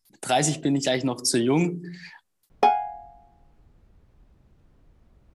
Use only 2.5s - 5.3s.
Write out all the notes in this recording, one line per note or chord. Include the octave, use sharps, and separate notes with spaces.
F5 F#5 G#5